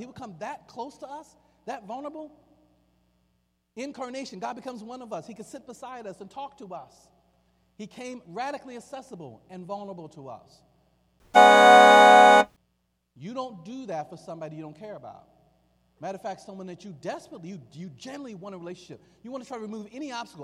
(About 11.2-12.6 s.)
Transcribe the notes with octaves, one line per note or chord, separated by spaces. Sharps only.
G#3 B3 C#4 F#5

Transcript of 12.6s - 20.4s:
You don't do that for somebody you don't care about. Matter of fact, someone that you desperately, you, you genuinely want a relationship. You want to try to remove any obstacle.